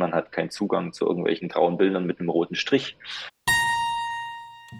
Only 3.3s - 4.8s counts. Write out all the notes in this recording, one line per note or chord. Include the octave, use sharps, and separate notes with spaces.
A#5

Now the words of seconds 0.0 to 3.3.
Man hat keinen Zugang zu irgendwelchen grauen Bildern mit einem roten Strich.